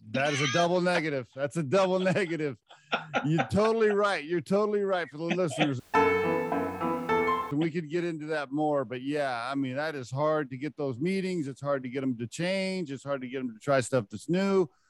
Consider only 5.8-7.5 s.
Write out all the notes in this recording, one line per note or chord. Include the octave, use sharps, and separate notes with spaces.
F#2 A4 A5
E3 B3
F#2
E3 B3
E2 A4 A5
C6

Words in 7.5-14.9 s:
And we could get into that more. But yeah, I mean, that is hard to get those meetings. It's hard to get them to change. It's hard to get them to try stuff that's new.